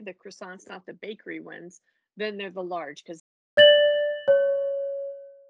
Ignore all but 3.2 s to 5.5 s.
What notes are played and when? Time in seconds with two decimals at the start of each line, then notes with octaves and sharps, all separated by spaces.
3.57 D5 A6 F#7
4.28 C#5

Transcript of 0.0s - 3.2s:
the croissants, not the bakery ones, then they're the large because